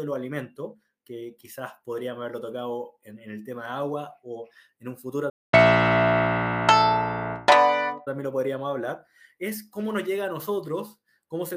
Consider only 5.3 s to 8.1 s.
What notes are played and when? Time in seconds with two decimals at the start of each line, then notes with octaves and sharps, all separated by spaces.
5.53 A#1 E5 C#7
6.69 A4
7.48 D3 B3 D5 F#5 B5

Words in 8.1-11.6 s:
también lo podríamos hablar, es cómo nos llega a nosotros cómo se